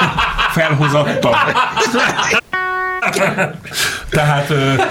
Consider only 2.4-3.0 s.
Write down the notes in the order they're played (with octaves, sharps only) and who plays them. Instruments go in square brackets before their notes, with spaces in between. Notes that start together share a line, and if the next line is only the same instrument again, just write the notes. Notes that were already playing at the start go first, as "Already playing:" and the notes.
[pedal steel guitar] F#4